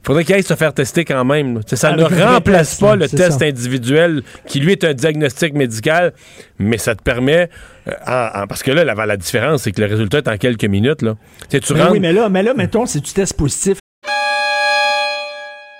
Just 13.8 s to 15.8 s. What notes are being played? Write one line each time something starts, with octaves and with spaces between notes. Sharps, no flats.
D5 G#5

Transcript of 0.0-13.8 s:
faudrait qu'ils aillent se faire tester quand même. Ça Avec ne remplace pas le test ça. individuel qui lui est un diagnostic médical, mais ça te permet. Euh, en- en- parce que là, la, la différence, c'est que le résultat est en quelques minutes. Là. Tu sais, tu rentres- oui, mais là, mais là, mettons, si tu testes positif